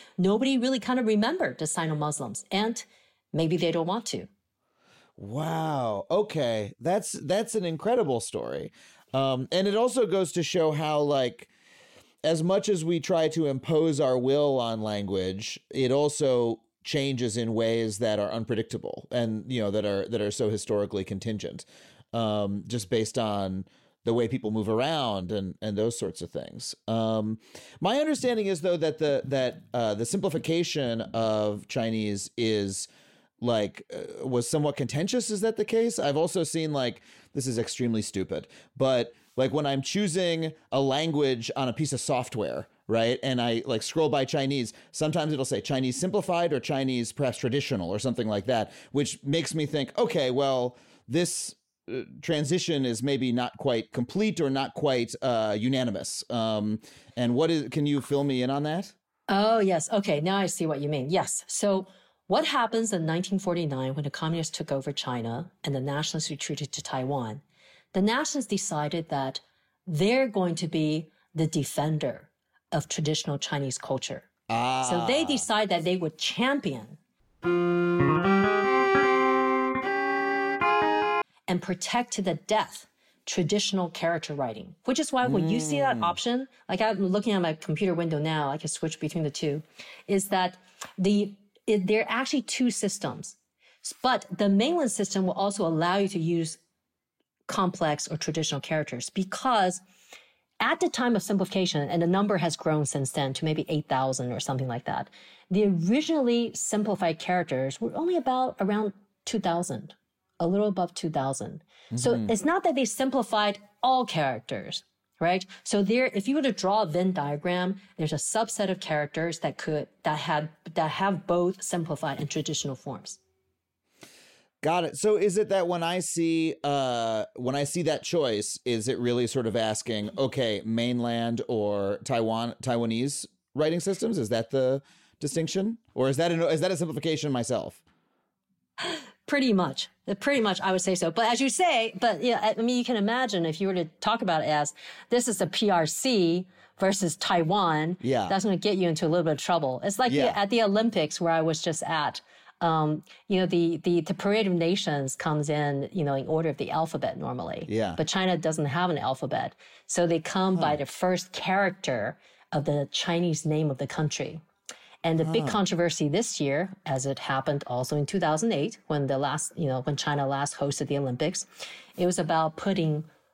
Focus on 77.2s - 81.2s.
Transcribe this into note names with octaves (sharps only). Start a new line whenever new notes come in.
F3 F4
C#3
D#3
F3
G3 G4
G#3
C4
C#4
C4
C4
C#4 G4
F4 G#4
D#4
F4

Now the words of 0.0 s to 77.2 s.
nobody really kind of remembered the Sino-Muslims and maybe they don't want to. Wow. Okay. That's that's an incredible story. Um, and it also goes to show how like as much as we try to impose our will on language, it also changes in ways that are unpredictable and you know that are that are so historically contingent. Um, just based on the way people move around and and those sorts of things. Um, my understanding is though that the that uh, the simplification of Chinese is like uh, was somewhat contentious is that the case i've also seen like this is extremely stupid but like when i'm choosing a language on a piece of software right and i like scroll by chinese sometimes it'll say chinese simplified or chinese perhaps traditional or something like that which makes me think okay well this uh, transition is maybe not quite complete or not quite uh, unanimous um, and what is can you fill me in on that Oh, yes. Okay. Now I see what you mean. Yes. So what happens in 1949 when the communists took over China and the nationalists retreated to Taiwan? The nationalists decided that they're going to be the defender of traditional Chinese culture. Ah. So they decided that they would champion